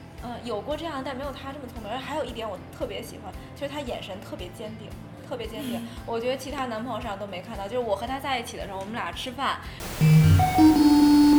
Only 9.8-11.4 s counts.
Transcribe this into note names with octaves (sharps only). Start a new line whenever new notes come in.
D#3
F#2
F#5
D#4
D4
D4